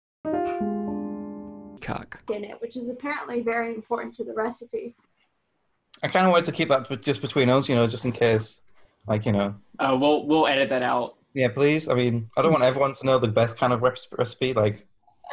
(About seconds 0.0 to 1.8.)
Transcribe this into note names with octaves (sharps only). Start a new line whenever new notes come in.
D#4
F4 G4
G#3
D4